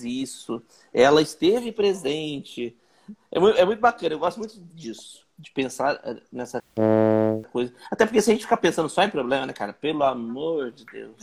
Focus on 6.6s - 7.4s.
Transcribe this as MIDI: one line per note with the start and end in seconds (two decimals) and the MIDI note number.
6.77 7.36 45